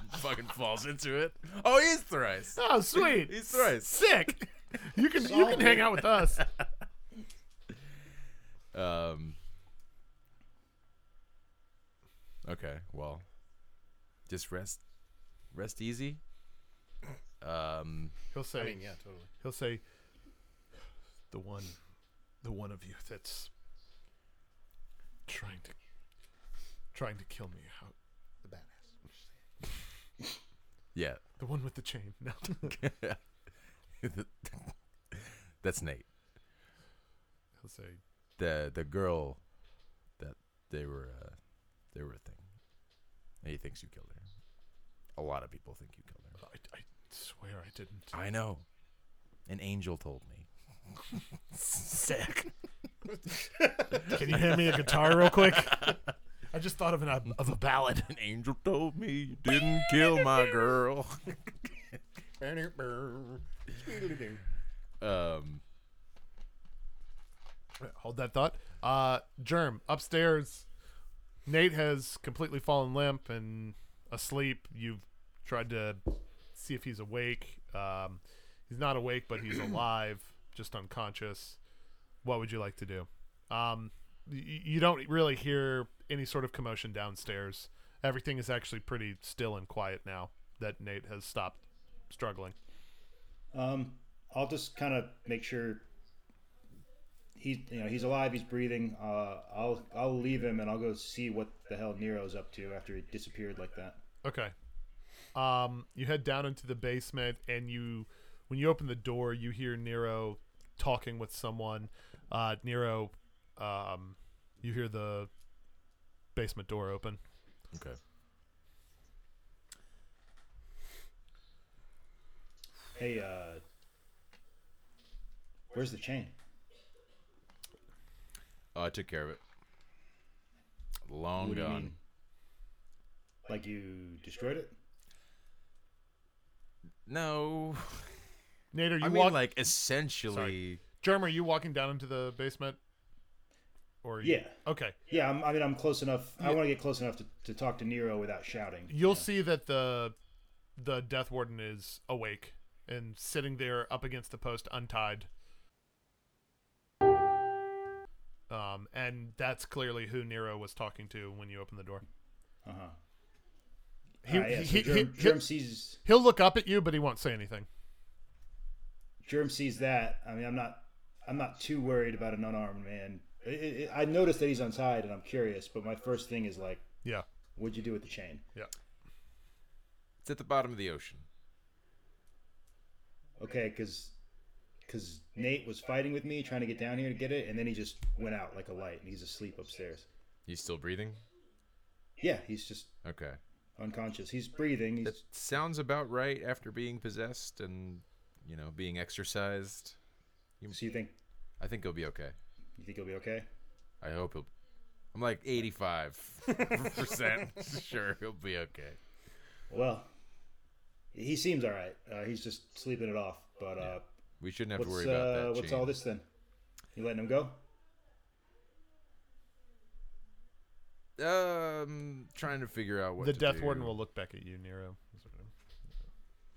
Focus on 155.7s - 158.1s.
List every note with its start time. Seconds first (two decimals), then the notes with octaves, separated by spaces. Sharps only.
157.01 G4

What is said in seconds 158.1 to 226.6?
Um, and that's clearly who Nero was talking to when you open the door. Uh huh. He, yeah, so he, Germ, he, Germ sees he'll look up at you, but he won't say anything. Germ sees that. I mean, I'm not I'm not too worried about an unarmed man. I- I, I noticed that he's untied, and I'm curious. But my first thing is like, Yeah. what'd you do with the chain? Yeah. It's at the bottom of the ocean. Okay, because because Nate was fighting with me, trying to get down here to get it, and then he just went out like a light, and he's asleep upstairs. He's still breathing. Yeah, he's just Okay. unconscious. He's breathing. He's That sounds about right after being possessed and you know being exorcised. so you think I think he'll be okay. you think he'll be okay? I hope he'll. I'm like 85 percent sure he'll be okay. Well, he seems all right. Uh, he's just sleeping it off. But uh, We shouldn't have to worry about uh, that. what's all this then? You letting him go? Um, trying to figure out what the to Death do. Warden will look back at you, Nero.